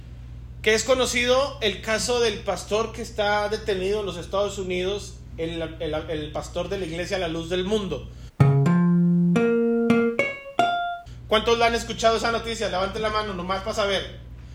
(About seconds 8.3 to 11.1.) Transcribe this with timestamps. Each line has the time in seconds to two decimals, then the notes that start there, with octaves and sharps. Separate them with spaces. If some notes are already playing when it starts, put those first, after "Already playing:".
8.40 C#3
8.66 F3
9.36 A#3
9.90 A#3
10.19 C#5
10.59 F5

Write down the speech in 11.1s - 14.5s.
¿Cuántos la han escuchado esa noticia? Levante la mano nomás para saber.